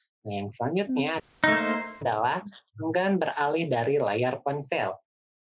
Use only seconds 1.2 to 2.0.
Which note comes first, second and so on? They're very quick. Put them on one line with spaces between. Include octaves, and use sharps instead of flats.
D#4 A3 A#3 C5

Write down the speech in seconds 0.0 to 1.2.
Nah, yang selanjutnya hmm.